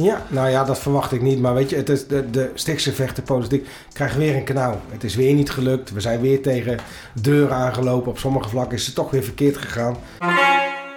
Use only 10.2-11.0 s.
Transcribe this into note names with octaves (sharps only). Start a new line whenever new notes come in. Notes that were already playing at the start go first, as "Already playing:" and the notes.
F3
F4
C#4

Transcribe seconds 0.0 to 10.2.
Ja, nou ja, dat verwacht ik niet. Maar weet je, het is de, de Stichtse vechtenpolitiek krijgt weer een knauw. Het is weer niet gelukt. We zijn weer tegen deuren aangelopen. Op sommige vlakken is het toch weer verkeerd gegaan.